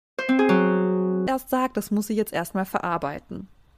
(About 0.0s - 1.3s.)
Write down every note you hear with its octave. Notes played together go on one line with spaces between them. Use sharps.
C5
C4
G#4
F#3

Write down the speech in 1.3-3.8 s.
erst sagt, das muss sie jetzt erstmal verarbeiten.